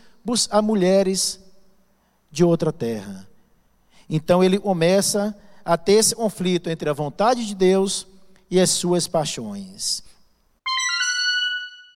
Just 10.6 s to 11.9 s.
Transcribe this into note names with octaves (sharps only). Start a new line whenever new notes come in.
C6
B6
F6
F#6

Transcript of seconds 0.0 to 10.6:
buscar mulheres de outra terra. Então ele começa a ter esse conflito entre a vontade de Deus e as suas paixões.